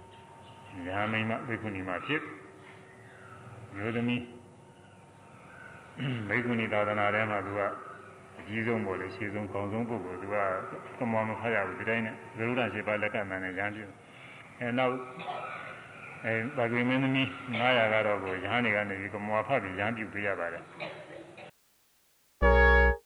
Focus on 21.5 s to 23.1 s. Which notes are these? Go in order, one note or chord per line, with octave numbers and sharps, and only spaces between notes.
B1 G#4 A#4 C#5